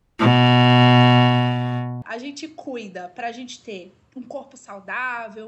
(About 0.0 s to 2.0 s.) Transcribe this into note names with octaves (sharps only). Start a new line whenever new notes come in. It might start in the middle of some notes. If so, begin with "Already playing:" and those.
B2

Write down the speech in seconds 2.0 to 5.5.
a gente cuida pra gente ter um corpo saudável,